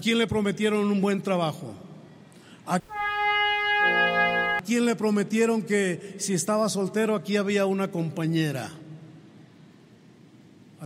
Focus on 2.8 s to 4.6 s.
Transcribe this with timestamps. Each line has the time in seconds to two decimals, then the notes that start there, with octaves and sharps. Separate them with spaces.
2.90 G#4
3.80 A#2 F3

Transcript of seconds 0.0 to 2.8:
quién le prometieron un buen trabajo? ¿A